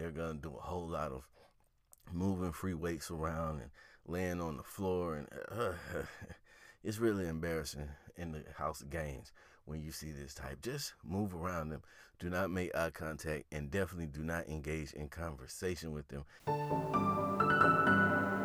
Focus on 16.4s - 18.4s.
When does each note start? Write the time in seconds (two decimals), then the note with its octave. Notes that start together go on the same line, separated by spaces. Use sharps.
16.47 D3 A5
16.70 A1
16.94 G2 D6
17.17 G3
17.40 D3 E6
17.50 F#6
17.61 A1 E6
17.87 G2 F#6
18.09 G3